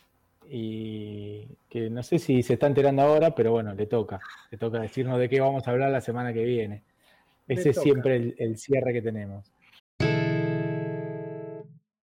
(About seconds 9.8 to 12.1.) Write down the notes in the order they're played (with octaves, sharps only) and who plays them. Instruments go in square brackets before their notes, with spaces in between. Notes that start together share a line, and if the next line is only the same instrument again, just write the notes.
[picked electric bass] B2 D3 E3 [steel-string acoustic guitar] G#3 E4 A4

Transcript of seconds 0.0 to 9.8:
y que no sé si se está enterando ahora, pero bueno, le toca, le toca decirnos de qué vamos a hablar la semana que viene. Ese es siempre el, el cierre que tenemos.